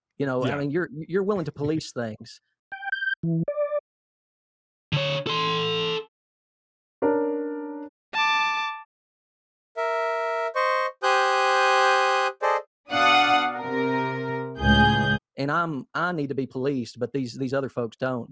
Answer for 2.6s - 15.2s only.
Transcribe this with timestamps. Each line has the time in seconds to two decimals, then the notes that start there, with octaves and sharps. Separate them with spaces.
2.72 G5
2.92 G6
3.23 E3
3.48 D5
4.93 D3 C#5
5.27 A4 C6
7.02 C#4 D4 A#4
8.14 A5 D6
9.77 A#4 E5
10.55 C5 D#5 C#6
11.03 G4 C5 G#5 D#6 F#6 G6
12.42 G#4 A4 C5 D5 D#5
12.91 B2 D4 F5 F#5 D#6
13.57 C3 A#4
14.59 C#2 A2 G#4 G6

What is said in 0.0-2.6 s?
You know, yeah. I mean, you're you're willing to police things,